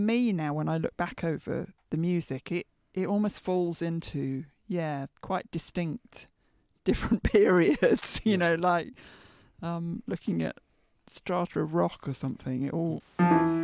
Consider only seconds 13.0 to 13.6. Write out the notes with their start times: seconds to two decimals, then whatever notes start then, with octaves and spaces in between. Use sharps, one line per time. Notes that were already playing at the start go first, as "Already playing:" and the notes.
13.19 F3
13.31 E3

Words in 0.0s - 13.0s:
me now, when I look back over the music, it, it almost falls into, yeah, quite distinct different periods, you Yeah. know, like um, looking at strata of rock or something. It all,